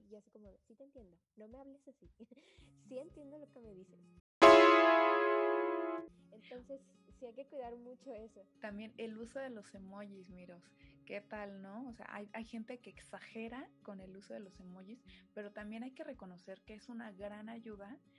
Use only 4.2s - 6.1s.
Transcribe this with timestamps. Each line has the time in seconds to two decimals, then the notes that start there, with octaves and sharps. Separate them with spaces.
4.42 E4 F4 G#4 C#5 E5 C6